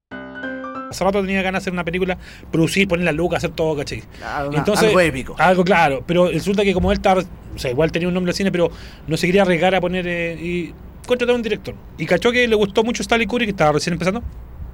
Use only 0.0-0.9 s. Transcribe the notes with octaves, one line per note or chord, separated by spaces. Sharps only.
C2 F#6
F#6
C4 G6
D6
C4 E6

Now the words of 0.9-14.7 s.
Hace rato tenía ganas de hacer una película, producir, poner la luca, hacer todo, ¿cachai? Claro, una- algo épico. Algo claro, pero resulta que como él estaba, o sea, igual tenía un nombre de cine, pero no se quería arriesgar a poner eh, y contrató a un director. Y cachó que le gustó mucho Stanley Kubrick, que estaba recién empezando,